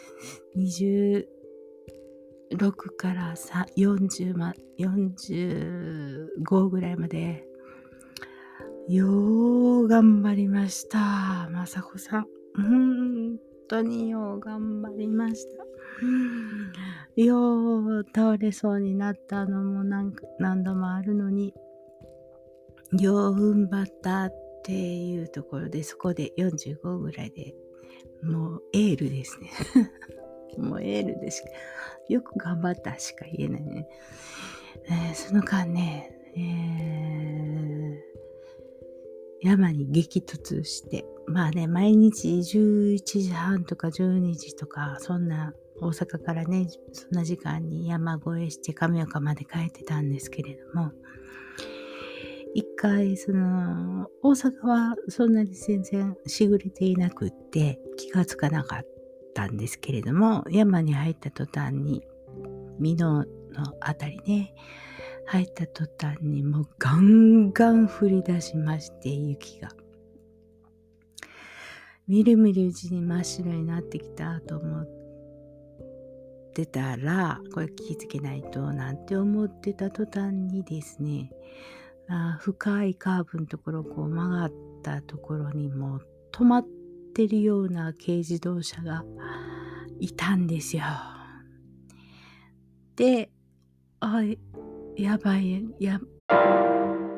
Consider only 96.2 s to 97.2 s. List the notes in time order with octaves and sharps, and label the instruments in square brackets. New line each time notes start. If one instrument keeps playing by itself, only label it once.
[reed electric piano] G3 E4 F4 A#4 D5 F5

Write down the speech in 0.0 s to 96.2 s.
26 から40ま、45ぐらいまで、よう頑張りました。まさこさん。本当によう頑張りました。よう倒れそうになったのも何何度もあるのに、よう踏ん張ったっ ていうところで、そこで45ぐらいで もうエールですね。もうエールでしか、よく頑張ったしか言えないね。えー、その間ね、えー、山に激突して、まあね、毎日11時半とか12時とか、そんな大阪からね、そんな時間に山越えして亀岡まで帰ってたんですけれども、一回、その、大阪はそんなに全然しぐれていなくって気がつかなかったんですけれども、山に入った途端に、美濃のあたりね、入った途端にもうガンガン降り出しまして、雪が。みるみるうちに真っ白になってきたと思ってたら、これ気づけないとなんて思ってた途端にですね、あ深いカーブのところこう曲がったところにも止まってるような軽自動車がいたんですよ。で、あ、やばい、や、